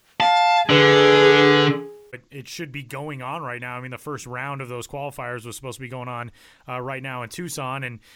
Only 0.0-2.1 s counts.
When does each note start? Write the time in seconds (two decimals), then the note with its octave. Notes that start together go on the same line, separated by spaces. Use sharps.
0.20 F5 A5
0.70 D3 G#4 B4